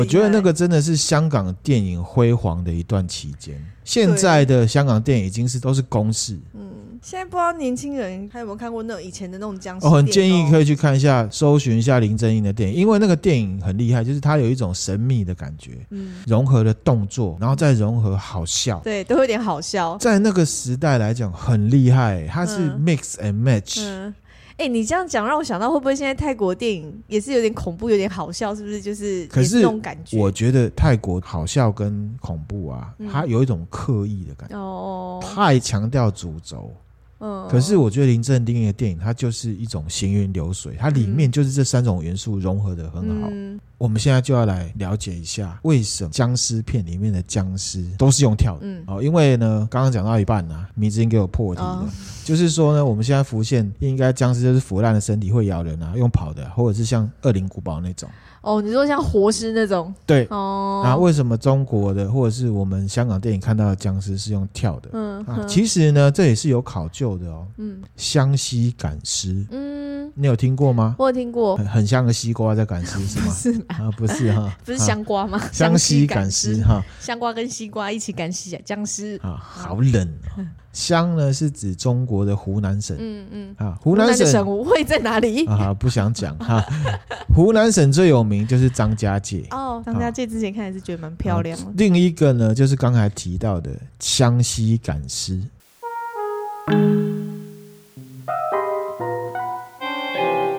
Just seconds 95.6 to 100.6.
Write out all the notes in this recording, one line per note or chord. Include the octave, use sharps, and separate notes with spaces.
A#4
G#4
D#3 G#3 G#4
C3
D#5 F5 F#5 D#6 E6
G4 G#4 D#5 B5 C6
A#2 F4 B4 A#5
F#5 B5
C#4 D4 C5 G5
C3 E3 F3 G4 C#5 D5 G#5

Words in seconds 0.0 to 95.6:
我觉得那个真的是香港电影辉煌的一段期间。现在的香港电影已经是都是公式。嗯，现在不知道年轻人还有没有看过那种以前的那种僵尸。我很建议可以去看一下，搜寻一下林正英的电影，因为那个电影很厉害，就是它有一种神秘的感觉，嗯，融合了动作，然后再融合好笑，对，都有点好笑。在那个时代来讲很厉害，它是 mix and match。嗯。哎、欸，你这样讲让我想到，会不会现在泰国电影也是有点恐怖，有点好笑，是不是？就是可是那种感觉。我觉得泰国好笑跟恐怖啊，嗯、它有一种刻意的感觉，哦，太强调主轴。嗯，可是我觉得林正英的电影，它就是一种行云流水，它里面就是这三种元素融合的很好。嗯，我们现在就要来了解一下，为什么僵尸片里面的僵尸都是用跳的？嗯，哦，因为呢，刚刚讲到一半呢，迷之音给我破题了，哦、就是说呢，我们现在浮现应该僵尸就是腐烂的身体会咬人啊，用跑的，或者是像恶灵古堡那种。哦，你说像活尸那种？对。哦。那为什么中国的或者是我们香港电影看到的僵尸是用跳的？嗯。啊，其实呢，这也是有考究的哦。嗯。湘西赶尸。嗯。你有听过吗？我有听过。很像个西瓜在赶尸是吗？是啊，不是哈。不是香瓜吗？湘西赶尸哈。香瓜跟西瓜一起赶尸啊，僵尸。啊，好冷哦。湘呢是指中国的湖南省，嗯嗯啊，湖南省会在哪里啊？不想讲哈。湖南省最有名就是张家界哦，张家界之前看还是觉得蛮漂亮的。另一个呢，就是刚才提到的湘西赶尸，